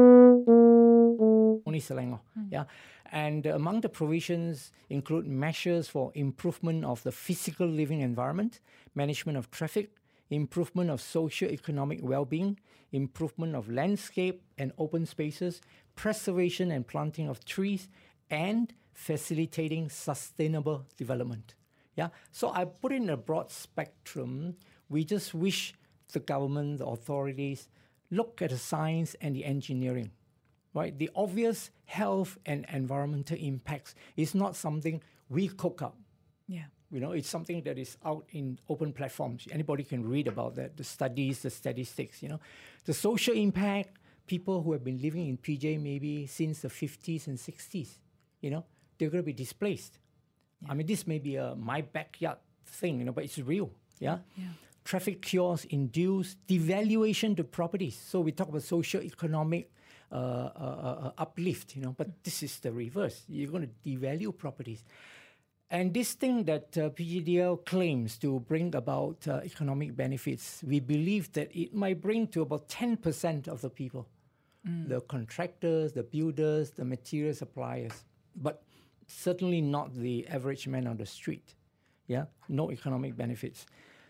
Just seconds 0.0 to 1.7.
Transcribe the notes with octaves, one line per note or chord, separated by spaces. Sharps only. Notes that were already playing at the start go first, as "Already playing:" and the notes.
Already playing: B3
A#3
A3